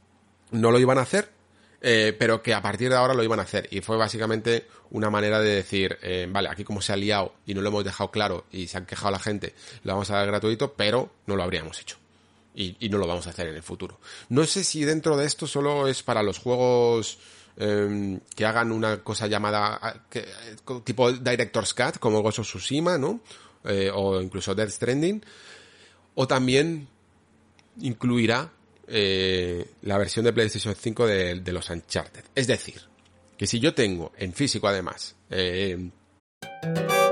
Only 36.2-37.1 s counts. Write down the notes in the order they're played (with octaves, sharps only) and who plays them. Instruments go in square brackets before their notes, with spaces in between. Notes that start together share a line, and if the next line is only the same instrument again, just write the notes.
[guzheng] G5
E3
G3 F#4 D#5
[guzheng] B3 C#5 [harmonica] G4 D6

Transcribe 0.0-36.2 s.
no lo iban a hacer eh, pero que a partir de ahora lo iban a hacer. Y fue básicamente una manera de decir eh, vale aquí como se ha liado y no lo hemos dejado claro y se han quejado la gente lo vamos a dar gratuito pero no lo habríamos hecho. Y, y no lo vamos a hacer en el futuro. No sé si dentro de esto solo es para los juegos Em, que hagan una cosa llamada tipo Director's Cut, como Ghost of Tsushima, ¿no? Eh, o incluso Death Stranding. O también incluirá eh, la versión de PlayStation 5 de, los Uncharted. Es decir, que si yo tengo en físico además eh,